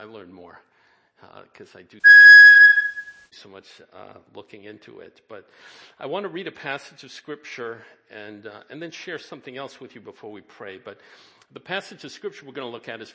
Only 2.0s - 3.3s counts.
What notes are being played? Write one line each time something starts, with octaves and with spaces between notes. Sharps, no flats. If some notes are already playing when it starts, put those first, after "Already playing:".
G#6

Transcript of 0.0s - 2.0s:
learn more because uh, I do